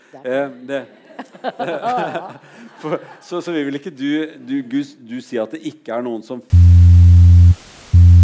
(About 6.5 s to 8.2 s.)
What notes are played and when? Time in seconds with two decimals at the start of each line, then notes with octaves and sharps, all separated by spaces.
6.53 F2
7.93 F2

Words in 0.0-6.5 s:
Det Eh, det. For, så, så vil ikke du, du, du si at det ikke er noen som